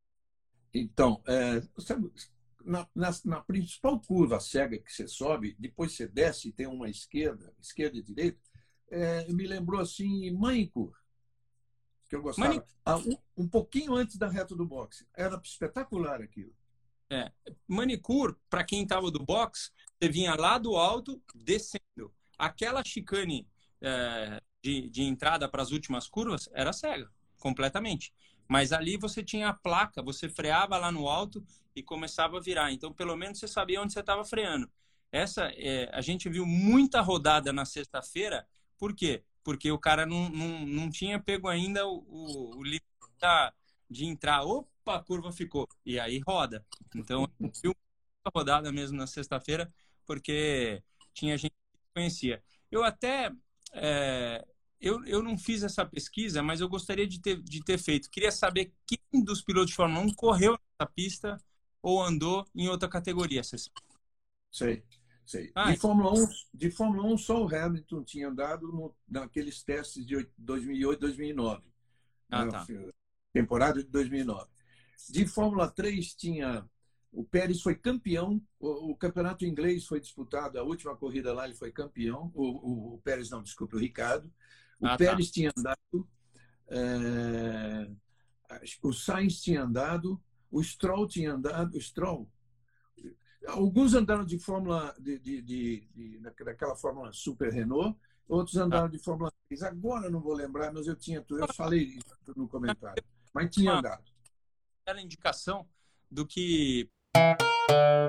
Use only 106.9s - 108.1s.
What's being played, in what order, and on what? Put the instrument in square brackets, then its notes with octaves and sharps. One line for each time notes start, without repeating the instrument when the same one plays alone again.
[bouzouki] E3
A#4
D3